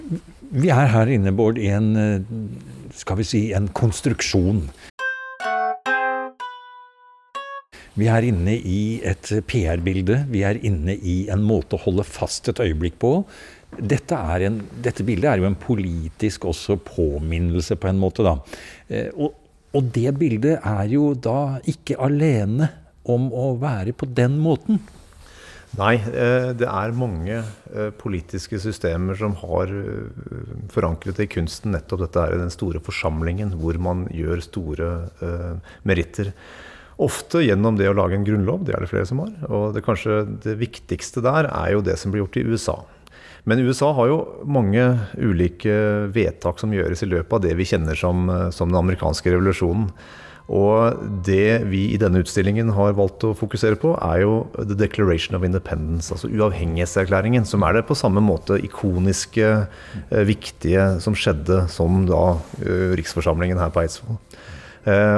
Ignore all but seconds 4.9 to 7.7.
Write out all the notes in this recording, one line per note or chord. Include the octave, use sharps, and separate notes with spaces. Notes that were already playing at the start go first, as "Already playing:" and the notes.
C5
A3 F#4 F#5
C4 G#4 C5
B4
C#5